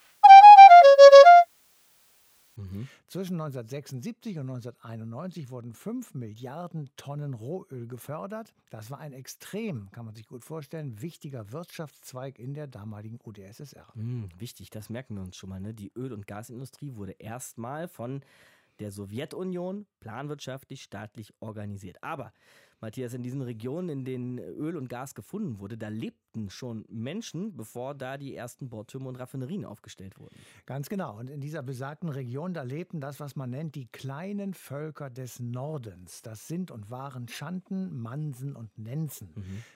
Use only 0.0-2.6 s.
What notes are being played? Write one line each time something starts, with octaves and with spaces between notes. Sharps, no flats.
G#5
G5
G#5
G5
F5
C#5
C#5
C#5
F5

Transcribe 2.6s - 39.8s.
Mhm. Zwischen 1976 und 1991 wurden 5 Milliarden Tonnen Rohöl gefördert. Das war ein extrem, kann man sich gut vorstellen, wichtiger Wirtschaftszweig in der damaligen UdSSR. Mhm, wichtig, das merken wir uns schon mal. Ne? Die Öl- und Gasindustrie wurde erstmal von der Sowjetunion planwirtschaftlich staatlich organisiert. Aber Matthias, in diesen Regionen, in denen Öl und Gas gefunden wurde, da lebten schon Menschen, bevor da die ersten Bohrtürme und Raffinerien aufgestellt wurden. Ganz genau. Und in dieser besagten Region, da lebten das, was man nennt, die kleinen Völker des Nordens. Das sind und waren Schanten, Mansen und Nenzen. Mhm.